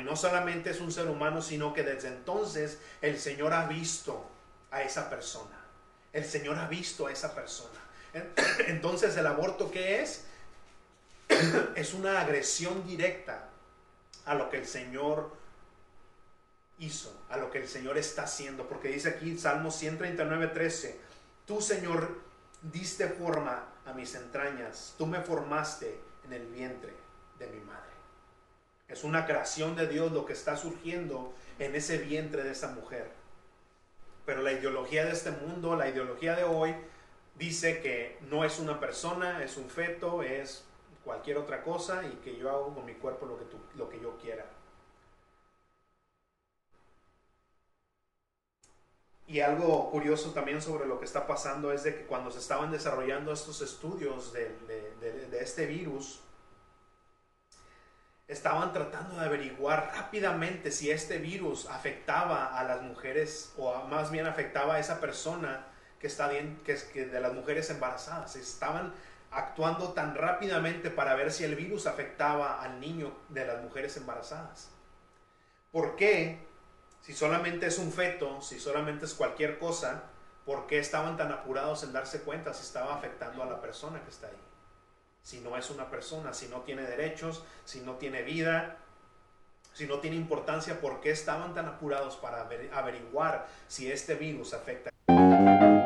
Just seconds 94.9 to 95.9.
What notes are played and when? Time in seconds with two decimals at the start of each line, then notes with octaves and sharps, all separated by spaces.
95.08 F2 G5
95.17 F#2 F#5 G#5
95.31 F5 G5
95.39 G2
95.46 F5 G5
95.60 G#2 D#5 F5